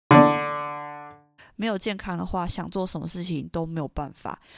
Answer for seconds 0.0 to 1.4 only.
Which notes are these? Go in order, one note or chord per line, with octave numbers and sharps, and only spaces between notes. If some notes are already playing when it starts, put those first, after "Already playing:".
D3 D4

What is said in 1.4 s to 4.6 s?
没有健康的话，想做什么事情都没有办法。